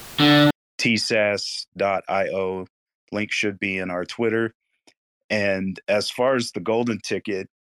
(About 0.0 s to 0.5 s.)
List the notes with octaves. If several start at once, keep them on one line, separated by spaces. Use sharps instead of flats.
D3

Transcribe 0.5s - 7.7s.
tsas.io. Link should be in our Twitter. And as far as the golden ticket,